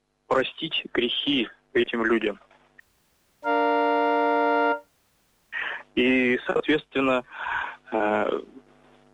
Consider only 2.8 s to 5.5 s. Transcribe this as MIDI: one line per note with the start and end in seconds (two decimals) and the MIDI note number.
3.45 4.71 62
3.45 4.71 70
3.45 4.71 77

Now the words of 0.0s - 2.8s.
простить грехи этим людям.